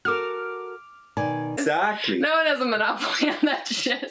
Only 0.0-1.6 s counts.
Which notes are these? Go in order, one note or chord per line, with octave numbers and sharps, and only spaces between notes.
F#4 A4 A#4 D6 F6
B2 D#3 D5 G#5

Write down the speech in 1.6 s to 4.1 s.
Exactly. No one has a monopoly on that shit.